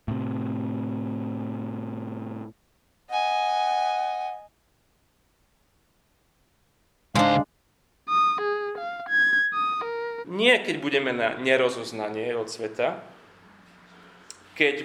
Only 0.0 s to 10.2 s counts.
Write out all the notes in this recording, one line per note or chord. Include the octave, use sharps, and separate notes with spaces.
A2 C3
D#5 F#5 G#5
C#2 G#2 G#3 D4 C5 F5
D#6
G#4
F5
G#6
D#6
A#4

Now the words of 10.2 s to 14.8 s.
nie keď budeme na nerozoznanie od sveta, keď